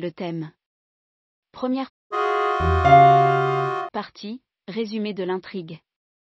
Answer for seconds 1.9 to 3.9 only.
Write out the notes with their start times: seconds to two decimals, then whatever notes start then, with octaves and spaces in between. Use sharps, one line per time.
2.12 F4 F#4 G#4 D#5
2.60 E2 G4
2.85 C#3 G4 F5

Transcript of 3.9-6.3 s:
partie, résumé de l'intrigue.